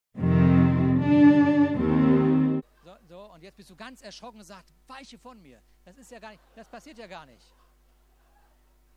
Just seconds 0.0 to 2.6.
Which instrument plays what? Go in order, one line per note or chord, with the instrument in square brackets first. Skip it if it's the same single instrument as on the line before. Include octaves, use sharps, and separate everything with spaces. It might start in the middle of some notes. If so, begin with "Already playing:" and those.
[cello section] F2 C3 D#3 C4
G2 D3 D4
D#2 D#3 C4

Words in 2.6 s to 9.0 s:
So, so, und jetzt bist du ganz erschrocken und sagst, weiche von mir. Das ist ja gar nicht, das passiert ja gar nicht.